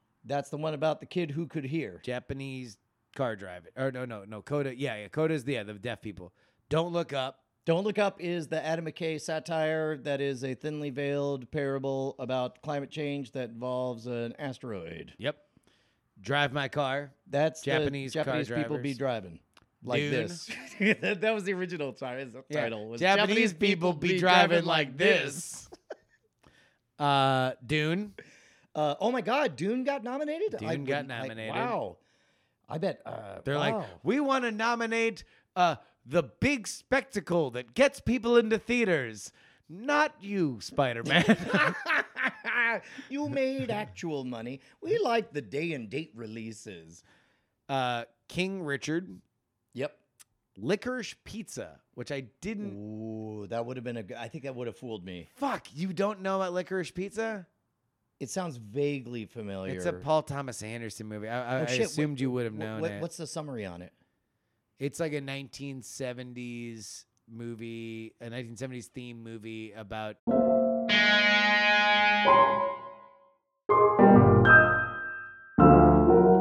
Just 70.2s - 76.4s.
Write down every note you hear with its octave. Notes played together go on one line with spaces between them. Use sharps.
A#3 C5 E5
G#3
C#5 B5 C6
G#4 C6 D6
G3 A#3 B3
G1 A#2 D6
D#6 E6 G6
D2 F3 F4 F5 E6
F#3 E4 F#4 A#4 F#5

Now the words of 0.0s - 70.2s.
That's the one about the kid who could hear. Japanese car driving, or no, no, no, Coda. Yeah, yeah, Coda is the yeah, the deaf people. Don't look up. Don't Look Up is the Adam McKay satire that is a thinly veiled parable about climate change that involves an asteroid. Yep. Drive my car. That's the Japanese car Japanese people be driving like Dune. this. that was the original ti- Yeah. title. was Japanese, people be driving like this. uh, Dune. Uh, oh my God, Dune got nominated. Dune got wouldn't- I- nominated. wow, I bet uh, They're wow. like, we want to nominate uh the big spectacle that gets people into theaters. Not you, Spider Man. you made actual money. We like the day and date releases. uh, King Richard, Yep. Licorice Pizza, which I didn't. Ooh, that would have been a. good- I think that would have fooled me. Fuck, you don't know about Licorice Pizza? It sounds vaguely familiar. It's a Paul Thomas Anderson movie. I, I, Oh, I shit, what- assumed you would have known what- it. What's the summary on it? It's like a 1970s movie, a 1970s theme movie about.